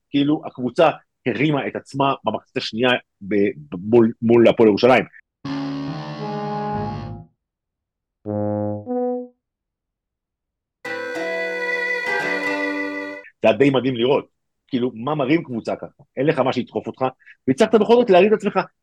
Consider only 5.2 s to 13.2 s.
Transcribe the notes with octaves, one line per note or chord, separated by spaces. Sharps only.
D2 C#4
D#3
G#3
G#1 A#2
G#2
B3
A2 C4 B4
F#3 E4
A#3 G4 G#4
F#3 A3 D4
G2 D4